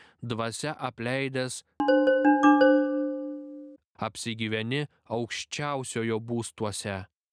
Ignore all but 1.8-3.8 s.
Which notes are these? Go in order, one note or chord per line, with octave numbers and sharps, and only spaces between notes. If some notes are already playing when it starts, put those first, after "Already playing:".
Already playing: D4 C6
C5
C5
D4
D4 D6
C5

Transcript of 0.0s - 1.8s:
dvasia apleidęs